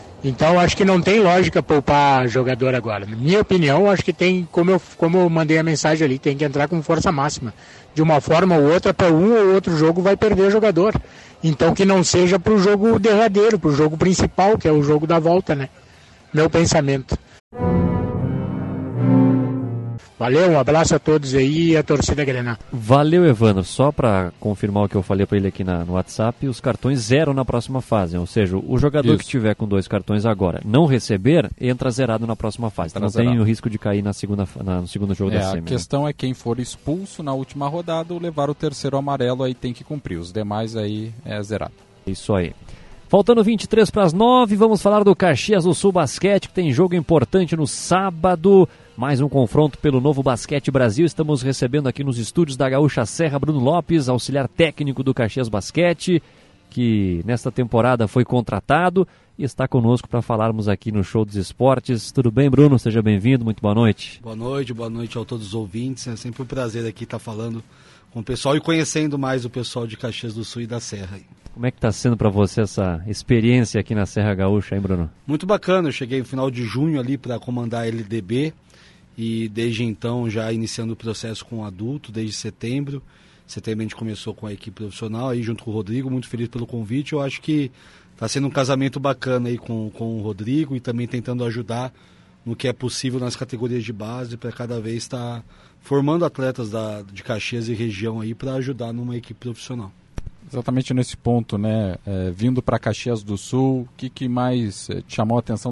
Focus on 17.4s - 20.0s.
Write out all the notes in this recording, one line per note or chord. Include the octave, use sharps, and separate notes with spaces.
F#1 F2 G#2 B2 B3
G2 C3 D#3
B2 D3 F#3 C4
A#2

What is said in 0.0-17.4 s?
Então acho que não tem lógica poupar jogador agora. Na minha opinião, acho que tem, como eu, como eu mandei a mensagem ali, tem que entrar com força máxima. De uma forma ou outra, para um ou outro jogo vai perder jogador. Então que não seja para o jogo derradeiro, para o jogo principal, que é o jogo da volta, né? Meu pensamento.